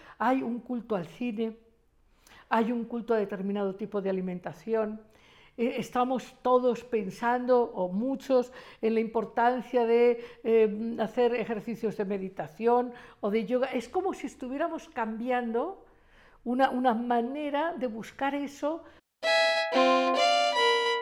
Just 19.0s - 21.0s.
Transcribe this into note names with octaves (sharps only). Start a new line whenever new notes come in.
E5 G#5
C4 F4
D5 F5
A#4 B5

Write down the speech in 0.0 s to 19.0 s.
hay un culto al cine, hay un culto a determinado tipo de alimentación, eh, estamos todos pensando, o muchos, en la importancia de eh, hacer ejercicios de meditación o de yoga. Es como si estuviéramos cambiando una, manera de buscar eso